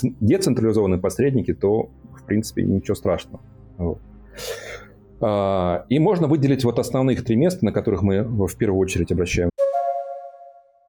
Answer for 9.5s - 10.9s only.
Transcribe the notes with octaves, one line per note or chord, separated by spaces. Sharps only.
C#5
F5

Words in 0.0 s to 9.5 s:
децентрализованные посредники, то, в принципе, ничего страшного. Вот. А, и можно выделить вот основных три места, на которых мы в первую очередь обращаем